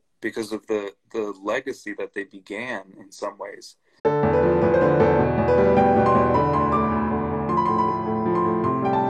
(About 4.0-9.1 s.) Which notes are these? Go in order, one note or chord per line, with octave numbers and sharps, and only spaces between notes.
D3 A4
E2
B4
F3
E2 B4
C5
D3 B4
E2 A4
B2
E2
B4
G3
E2 G5
B2
C6
E2
D3 B5
D2 C6
A3 D6
D2
D3
D2
F3 C6
B5
A2 C6
B5
A3
A2
F3
C6
A2
C3 C6
G3 G5
A5